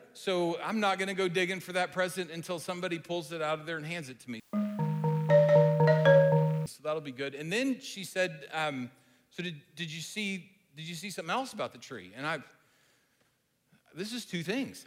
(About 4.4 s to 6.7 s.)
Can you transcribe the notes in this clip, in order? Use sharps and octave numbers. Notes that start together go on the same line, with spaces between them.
G#3
D#3
D#3
D#3 D5
D5
D#3
D#3
D#5
D#3 C#5
D#3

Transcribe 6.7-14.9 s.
So that'll be good. And then she said, um, So did, did you see did you see something else about the tree? And I this is two things.